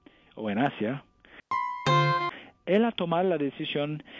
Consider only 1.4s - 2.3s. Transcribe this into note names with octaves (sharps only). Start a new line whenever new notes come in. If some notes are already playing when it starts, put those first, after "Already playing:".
B5 C6
D3 F4 C5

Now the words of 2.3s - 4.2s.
él ha tomado la decisión